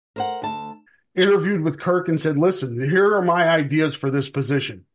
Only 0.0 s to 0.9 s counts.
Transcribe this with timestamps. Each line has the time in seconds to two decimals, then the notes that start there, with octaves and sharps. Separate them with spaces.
0.16 A#4 C5 F#5
0.42 D2 A5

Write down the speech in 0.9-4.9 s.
interviewed with Kirk and said, listen, here are my ideas for this position.